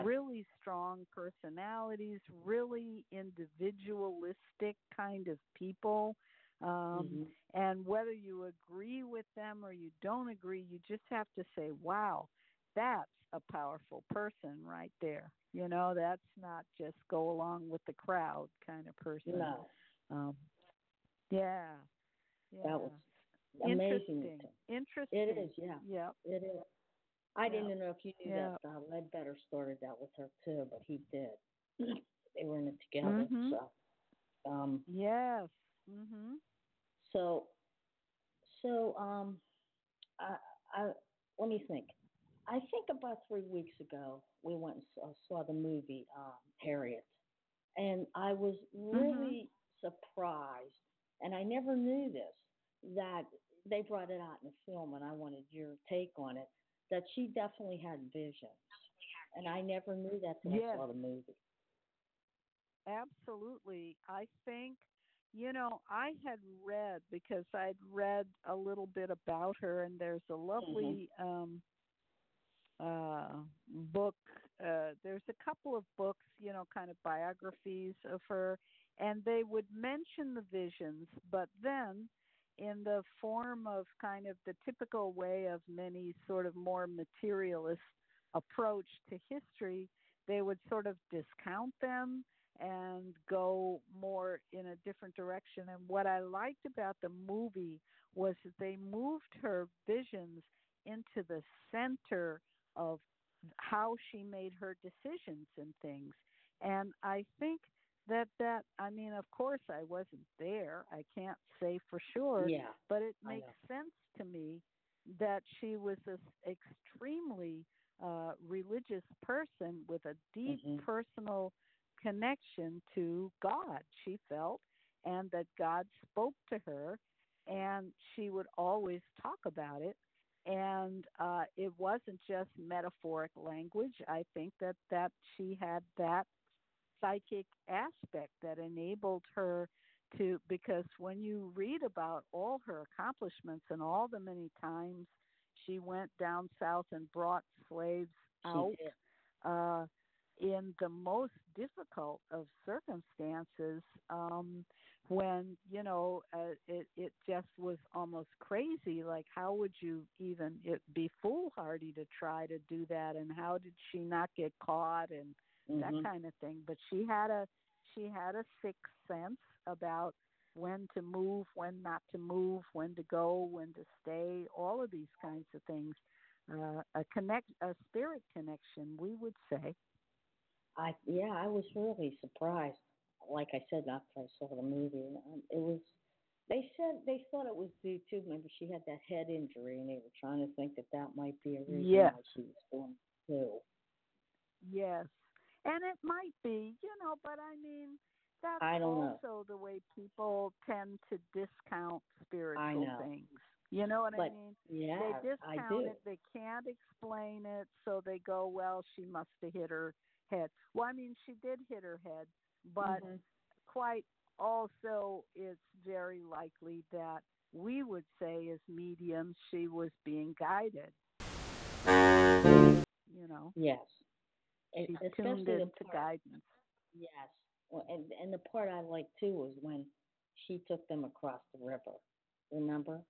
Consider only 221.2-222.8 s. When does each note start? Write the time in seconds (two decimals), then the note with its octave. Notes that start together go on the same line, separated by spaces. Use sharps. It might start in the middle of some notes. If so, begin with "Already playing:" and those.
221.86 F#2
222.44 D2 F3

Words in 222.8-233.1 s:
you know. yes, And She's especially tuned into guidance. Yes, well, and and the part I liked too was when she took them across the river. Remember?